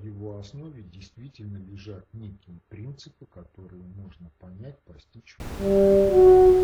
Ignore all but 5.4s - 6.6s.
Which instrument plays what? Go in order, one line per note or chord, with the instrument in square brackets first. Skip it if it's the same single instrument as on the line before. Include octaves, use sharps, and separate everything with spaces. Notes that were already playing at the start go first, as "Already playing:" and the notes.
[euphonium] G3
F#4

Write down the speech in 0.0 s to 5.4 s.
его основе действительно лежат некие принципы, которые можно понять, постичь,